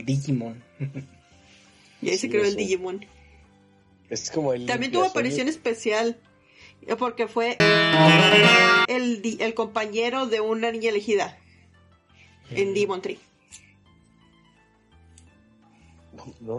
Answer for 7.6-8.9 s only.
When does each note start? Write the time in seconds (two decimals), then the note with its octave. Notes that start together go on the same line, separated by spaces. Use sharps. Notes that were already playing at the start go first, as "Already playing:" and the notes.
Already playing: E3 G#3
7.93 D#3
8.05 E3
8.18 F#3
8.31 G#3
8.43 F#3 A#3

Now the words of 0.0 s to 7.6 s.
Digimon. Y ahí se creó el Digimon. Es como el También tuvo aparición especial. Porque fue